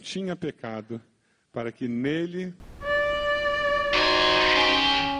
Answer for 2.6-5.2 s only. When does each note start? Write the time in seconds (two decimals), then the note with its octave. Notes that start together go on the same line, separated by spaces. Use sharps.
2.83 D5
3.94 F2 D#4 F#4 C5 G#5
4.56 D#3 C#4 G4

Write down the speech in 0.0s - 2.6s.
tinha pecado, para que nele